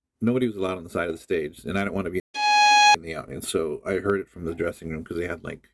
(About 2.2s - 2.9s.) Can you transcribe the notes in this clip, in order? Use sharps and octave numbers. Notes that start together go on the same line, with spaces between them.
G#5